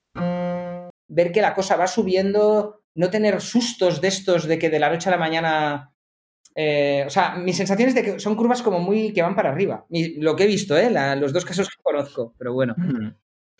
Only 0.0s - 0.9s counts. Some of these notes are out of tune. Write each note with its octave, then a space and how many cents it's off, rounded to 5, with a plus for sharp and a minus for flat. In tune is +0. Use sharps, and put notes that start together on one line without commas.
F3 +20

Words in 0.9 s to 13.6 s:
ver que la cosa va subiendo, no tener sustos de estos de que de la noche a la mañana... Eh, o sea, mis sensaciones de que son curvas como muy que van para arriba. lo que he visto, ¿eh? los dos casos que conozco, pero bueno.